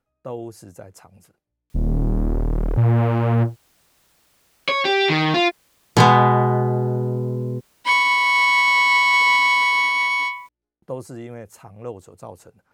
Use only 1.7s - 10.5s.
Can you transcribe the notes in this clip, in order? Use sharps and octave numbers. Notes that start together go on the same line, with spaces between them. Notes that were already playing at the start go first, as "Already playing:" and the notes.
D#1
A#2
C#5
G4
D#3
F4
B2 G#3 B3
B5 C#6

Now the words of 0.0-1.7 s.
都是在肠子，